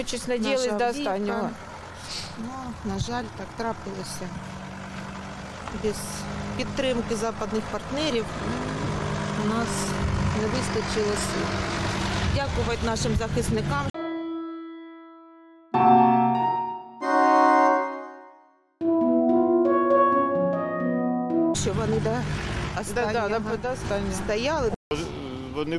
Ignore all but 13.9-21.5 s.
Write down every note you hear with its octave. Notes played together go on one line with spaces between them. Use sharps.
E4
C3 A#3 F#4 A5
A#5
C#4 D#4 F#4 C6
E4
B3
F4
C#5
C#5
C#4
F3
D#5
B3
E4